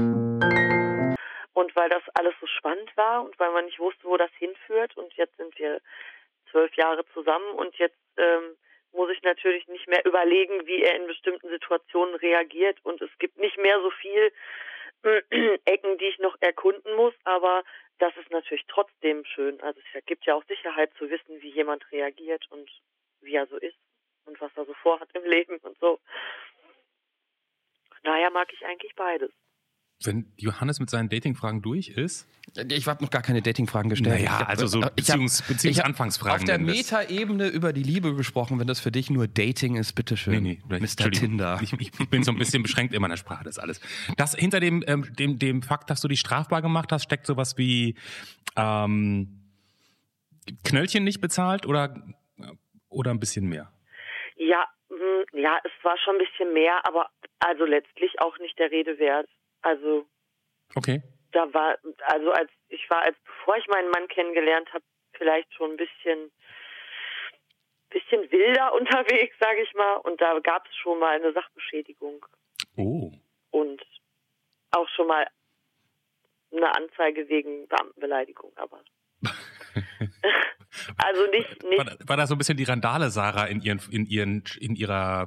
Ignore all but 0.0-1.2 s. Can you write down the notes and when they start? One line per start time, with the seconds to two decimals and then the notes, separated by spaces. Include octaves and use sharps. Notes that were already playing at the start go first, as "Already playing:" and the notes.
Already playing: A#2
0.13 A#2
0.41 F3 G6
0.51 C7
0.56 A#6
0.70 F3 C7
0.98 C3